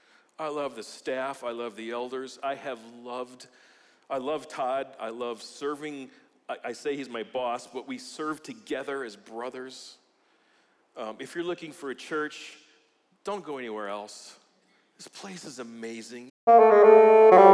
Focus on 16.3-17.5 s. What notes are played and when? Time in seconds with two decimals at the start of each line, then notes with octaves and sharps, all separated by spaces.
16.47 A#3
16.59 A3
16.71 G#3
16.83 A3
17.32 F#3
17.37 G3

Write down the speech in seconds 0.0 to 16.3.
I love the staff. I love the elders. I have loved, I love Todd. I love serving. I, I say he's my boss, but we serve together as brothers. Um, if you're looking for a church, don't go anywhere else. This place is amazing.